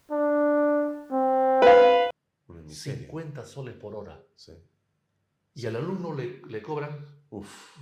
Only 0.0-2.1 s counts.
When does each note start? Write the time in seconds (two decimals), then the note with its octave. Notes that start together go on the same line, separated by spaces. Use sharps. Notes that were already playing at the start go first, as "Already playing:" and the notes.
0.12 D4
1.12 C4
1.62 B4 F5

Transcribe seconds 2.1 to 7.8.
Una miseria. 50 soles por hora. Sí. Y al alumno le, le cobran Uf.